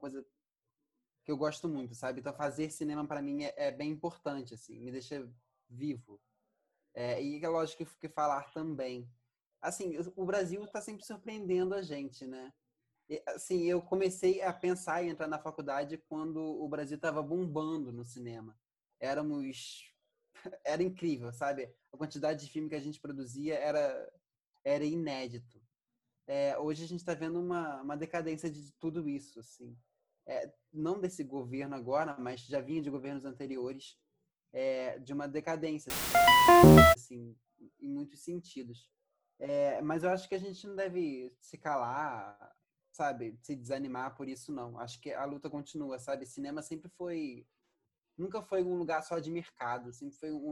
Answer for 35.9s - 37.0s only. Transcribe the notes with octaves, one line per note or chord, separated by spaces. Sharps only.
F5
B5
F4
D#2
E5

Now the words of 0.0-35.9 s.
coisa que eu gosto muito, sabe? Então fazer cinema para mim é, é, bem importante, assim, me deixa vivo. É, e é lógico que, que falar também. Assim, o Brasil está sempre surpreendendo a gente, né? E, assim, eu comecei a pensar em entrar na faculdade quando o Brasil estava bombando no cinema. Éramos era incrível, sabe? A quantidade de filme que a gente produzia era era inédito. É, hoje a gente está vendo uma, uma decadência de tudo isso, assim é, não desse governo agora, mas já vinha de governos anteriores, é, de uma decadência,